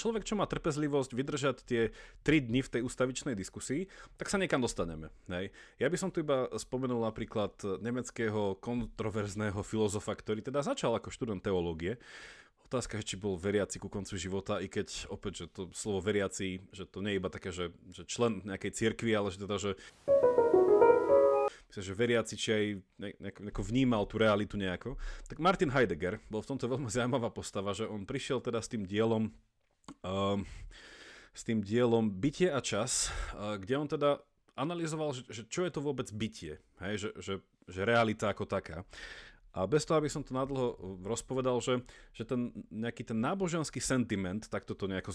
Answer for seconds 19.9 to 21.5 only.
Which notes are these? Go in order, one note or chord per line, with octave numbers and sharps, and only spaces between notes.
C#5 D#5
B4
E4 A#4
F#4
E4 G#4
A#4
B4
G#4
C#5
G#5